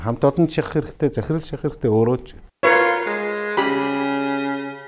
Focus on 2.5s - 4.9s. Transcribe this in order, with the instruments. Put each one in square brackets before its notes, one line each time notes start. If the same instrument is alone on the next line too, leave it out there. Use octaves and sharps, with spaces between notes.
[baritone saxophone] F4 [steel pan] A#4 B4 C#5
[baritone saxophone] G#3
[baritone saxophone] C#3 [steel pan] G4 B5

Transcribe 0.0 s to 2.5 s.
Хамт олон шахах хэрэгтэй, захирал шахах хэрэгтэй, өөрөө ч